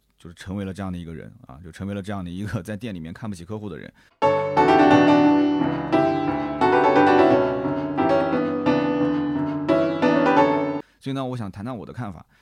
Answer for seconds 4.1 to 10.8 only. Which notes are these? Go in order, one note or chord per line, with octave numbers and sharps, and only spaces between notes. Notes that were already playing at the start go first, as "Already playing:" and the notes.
G2 D3 A4 C#5
E2 D3 F#4 A4
E4 G4
D4 F#4
E2 B2 D4 F#4
D4 F#4
G2 E3
C#2 C#3 E3
G2 D3 E4 G4
D2 D3
F#2 D3 F#4 A4
G4 B4
A4 C#5
G2 D3 G4 B4
D4 F#4
C#4 E4
C#2 B2 C#4
F#2 D3
F#2 E3 E4 G4
C#4
C#4
G2 E3 B3
D2 C#3 E3 B3 D4
E2 D3
F#2 D3
G2 E3 C#4 E4
F#2 E3 B3 D4
C#4
G4 B4
F#2 D3 A4 C#5